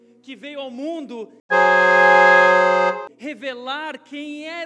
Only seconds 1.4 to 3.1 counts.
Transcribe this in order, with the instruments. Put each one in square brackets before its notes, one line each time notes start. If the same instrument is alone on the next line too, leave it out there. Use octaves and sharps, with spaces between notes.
[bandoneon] F#3 G#4 C5 [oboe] G#5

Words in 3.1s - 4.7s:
revelar quem é